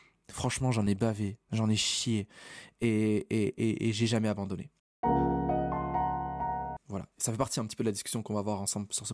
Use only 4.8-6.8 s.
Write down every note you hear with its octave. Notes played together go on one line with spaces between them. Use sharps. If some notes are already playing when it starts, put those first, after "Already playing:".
C#2 C#3 F3 A#3 F#5 A#5
D#5 F#5
A5 C6
F#5 A#5
F#5 A#5